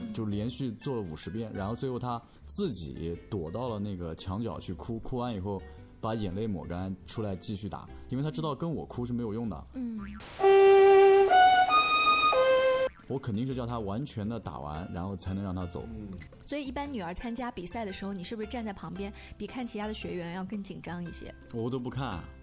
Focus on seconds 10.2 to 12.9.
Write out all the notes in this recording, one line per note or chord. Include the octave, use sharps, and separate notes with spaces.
G4
F#5
D#6
C5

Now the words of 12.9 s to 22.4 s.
我肯定是叫他完全的打完，然后才能让他走。所以一般女儿参加比赛的时候，你是不是站在旁边比看其他的学员要更紧张一些？我都不看，